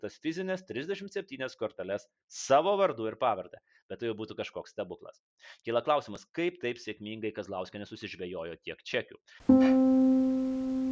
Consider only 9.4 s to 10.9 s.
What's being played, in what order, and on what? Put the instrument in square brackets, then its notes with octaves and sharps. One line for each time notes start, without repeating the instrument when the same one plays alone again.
[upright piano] C4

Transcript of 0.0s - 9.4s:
tas fizinės 37 korteles savo vardu ir pavardę. Bet tai jau būtų kažkoks stebuklas. Kyla klausimas, kaip taip sėkmingai Kazlauskinė susižvėjojo tiek čekių.